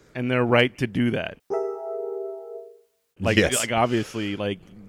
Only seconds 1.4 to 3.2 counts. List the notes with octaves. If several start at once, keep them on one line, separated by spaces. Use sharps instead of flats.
G4 G#4 A#4 E5